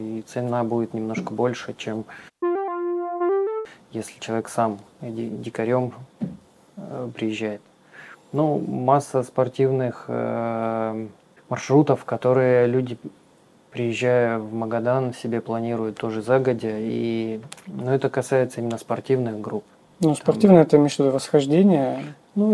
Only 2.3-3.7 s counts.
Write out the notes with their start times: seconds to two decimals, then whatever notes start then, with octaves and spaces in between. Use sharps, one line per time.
2.42 F4
2.55 G4
2.68 F4
3.20 F4
3.29 G4
3.47 A4